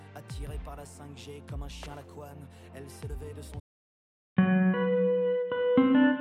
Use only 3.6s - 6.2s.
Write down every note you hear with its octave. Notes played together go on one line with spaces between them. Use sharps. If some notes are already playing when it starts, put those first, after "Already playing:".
F#3
B4
B4
C4
D4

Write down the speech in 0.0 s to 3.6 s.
Attirée par la 5G comme un chien à la couane, elle s'est levée de son